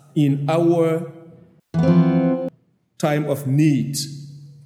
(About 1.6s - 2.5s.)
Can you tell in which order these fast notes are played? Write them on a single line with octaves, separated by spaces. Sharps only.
E3 B3 C4 F3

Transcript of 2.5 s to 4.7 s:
time of need